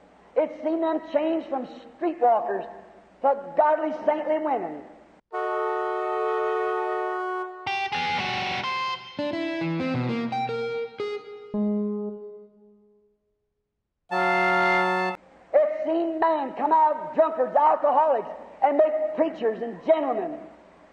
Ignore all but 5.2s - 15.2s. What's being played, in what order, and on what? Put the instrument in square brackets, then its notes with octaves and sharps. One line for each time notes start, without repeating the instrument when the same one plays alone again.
[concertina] F#4 [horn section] A4 [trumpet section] D#5
[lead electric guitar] G4
B3 G#4
G3 F#4
C5
[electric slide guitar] D4
E4
E3
C4
B2
A#3
G5
A#4
G#4
[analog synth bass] G#3
[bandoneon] F#3 A5 [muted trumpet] F5